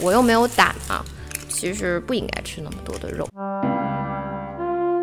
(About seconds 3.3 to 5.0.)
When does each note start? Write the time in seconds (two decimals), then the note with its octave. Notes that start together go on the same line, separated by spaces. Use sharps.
3.34 G3
3.63 C#2
4.58 F4